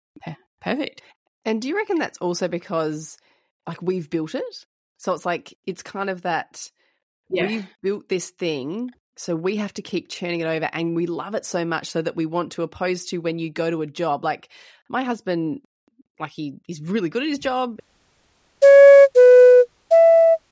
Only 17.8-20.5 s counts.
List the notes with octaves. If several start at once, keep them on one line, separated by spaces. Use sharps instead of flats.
C#5
B4
E5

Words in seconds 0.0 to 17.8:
perfect. And do you reckon that's also because like we've built it? So it's like it's kind of that yeah. we've built this thing so we have to keep churning it over and we love it so much so that we want to oppose to when you go to a job. Like my husband like he he's really good at his job.